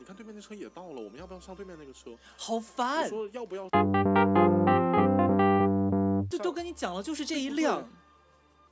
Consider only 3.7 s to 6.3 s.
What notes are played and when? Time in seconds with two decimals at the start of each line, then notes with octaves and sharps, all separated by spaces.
3.73 G2 F4 G#4
3.94 G4
4.05 G2
4.15 G4 A#4
4.35 F3 F4 G#4
4.67 C4 G4
4.94 G#4
4.97 G2 G4
5.19 F4
5.29 G2
5.39 G4
5.61 G2
5.92 G2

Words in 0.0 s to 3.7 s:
你看对面那车也到了，我们要不要上对面那个车？好烦，我说要不要上？